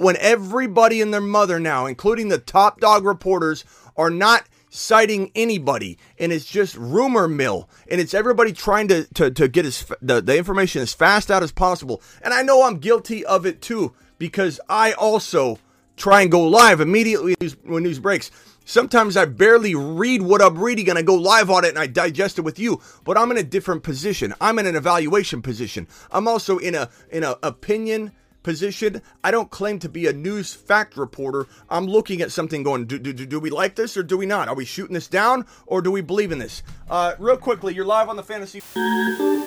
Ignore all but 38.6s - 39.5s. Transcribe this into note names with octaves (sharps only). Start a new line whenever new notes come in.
A3 F#4 A#5 G6 G#6
D4 G4 A5